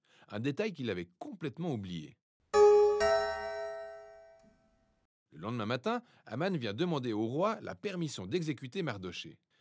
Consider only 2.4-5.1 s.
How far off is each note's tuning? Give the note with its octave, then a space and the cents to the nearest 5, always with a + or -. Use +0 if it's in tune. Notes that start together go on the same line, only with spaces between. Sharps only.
G#4 +0 D5 -45
E5 +0 G5 -35 A#5 +0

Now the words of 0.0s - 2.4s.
Un détail qu'il avait complètement oublié.